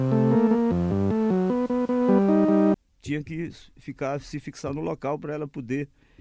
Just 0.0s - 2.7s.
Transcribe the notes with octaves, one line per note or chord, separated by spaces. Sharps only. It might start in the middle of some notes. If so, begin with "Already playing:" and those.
Already playing: C3
A3
A#3
A#3
F2
G2
A3
F#3
B3
B3
B3
G3
D#4
G3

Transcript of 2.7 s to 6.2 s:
tinha que ficar, se fixar no local para ela poder.